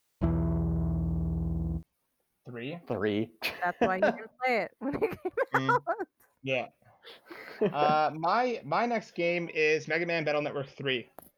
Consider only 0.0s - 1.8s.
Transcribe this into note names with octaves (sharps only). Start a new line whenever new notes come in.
B1 E2 E3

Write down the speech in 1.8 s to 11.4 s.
Three. three? That's why you didn't play it when it came Mm. out. Yeah. Uh, my my next game is Mega Man Battle Network Three.